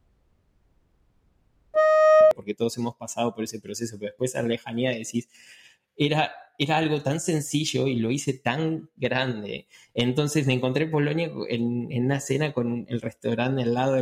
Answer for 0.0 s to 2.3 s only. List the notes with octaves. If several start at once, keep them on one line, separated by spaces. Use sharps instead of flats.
D#5